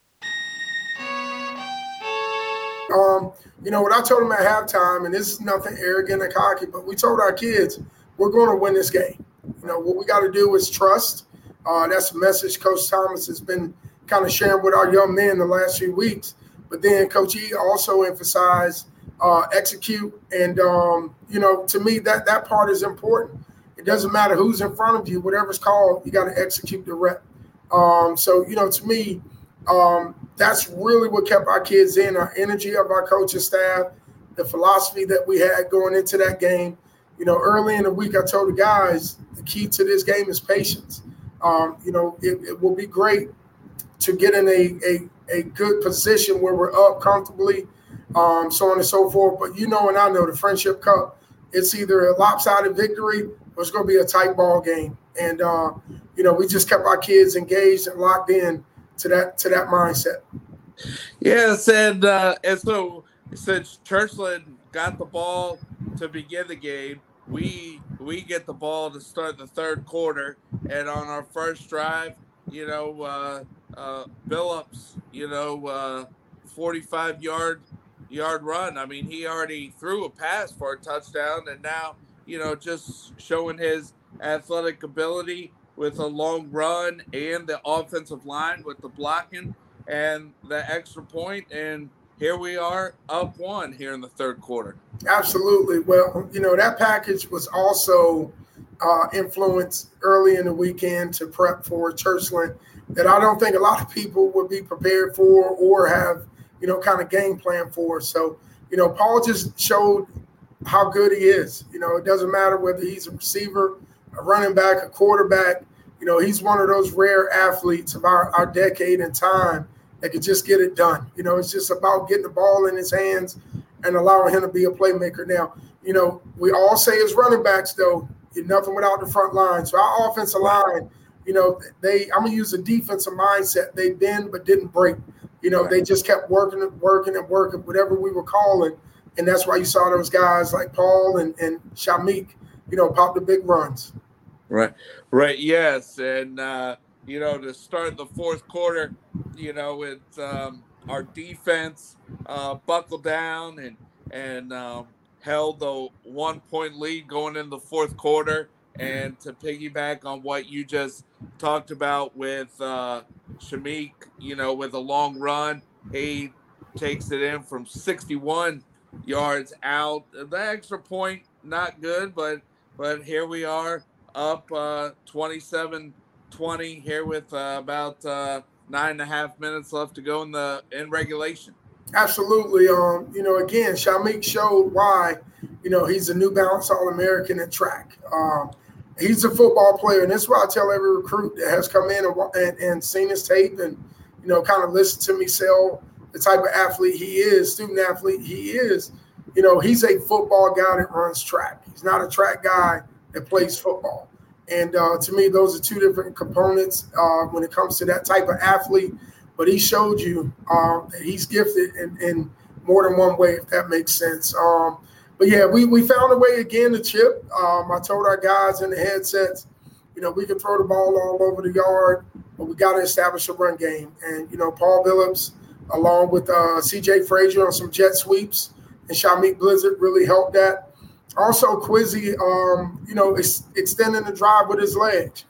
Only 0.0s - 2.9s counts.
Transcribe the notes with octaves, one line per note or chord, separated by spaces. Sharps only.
A#6
B3 C#5
G5
A4 C#5